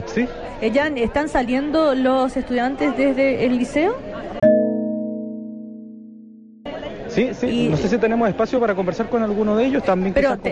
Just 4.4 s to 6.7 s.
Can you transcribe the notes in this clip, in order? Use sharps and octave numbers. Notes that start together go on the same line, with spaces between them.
A3 B3 D#4 D#5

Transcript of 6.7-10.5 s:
Sí, sí. No sé si tenemos espacio para conversar con alguno de ellos, también Pero quizás con